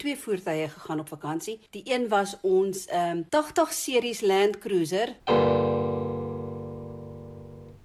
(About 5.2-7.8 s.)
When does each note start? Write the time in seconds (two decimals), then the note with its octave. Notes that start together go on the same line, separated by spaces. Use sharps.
5.27 G2 A#2 D3 G5